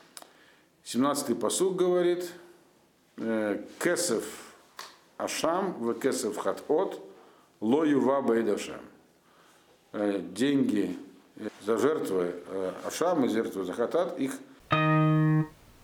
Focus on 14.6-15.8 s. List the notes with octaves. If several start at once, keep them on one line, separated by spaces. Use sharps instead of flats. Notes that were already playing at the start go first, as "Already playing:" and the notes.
D#3 D#5 D#6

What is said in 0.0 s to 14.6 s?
17-й посуг говорит, «Э, Кесов Ашам, в Кесов Хатот, Лою Ваба и. Э, деньги за жертвы э, Ашам и жертвы за Хатат, их